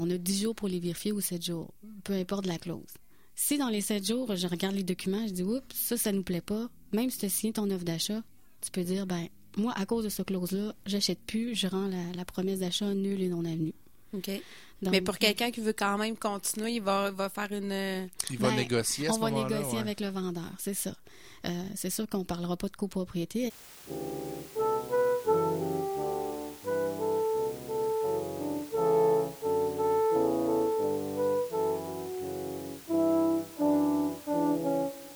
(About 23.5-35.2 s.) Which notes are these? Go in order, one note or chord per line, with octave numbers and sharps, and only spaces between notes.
D2 C#3 E3 G4
C#2 B2 A4
B4
F#2 C#3 E3 A4
G4
D2 D3
G2 E3 B4
A4
C#2 B2
A4
F#2 C#3 E3
D4
C#2 C#3 E3 A4
F#2 D3 A4
A4
E2 C#3 E3
A4
G2 D3
B4
F#2 E3 A4
F#4
F#2 C#3 E3
G2 E3 E4
F#2 E3 D4
C#2 C#3 E3 D4
C#4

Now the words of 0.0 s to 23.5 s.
On a 10 jours pour les vérifier ou 7 jours, peu importe la clause. Si dans les 7 jours, je regarde les documents, je dis oups, ça, ça nous plaît pas, même si tu as signé ton offre d'achat, tu peux dire ben moi, à cause de ce clause-là, j'achète plus, je rends la, la promesse d'achat nulle et non avenue. OK. Donc, mais pour quelqu'un qui veut quand même continuer, il va, va faire une, euh, Il va Ben, négocier à ce on va négocier ouais. avec le vendeur, c'est ça. Euh, c'est sûr qu'on parlera pas de copropriété.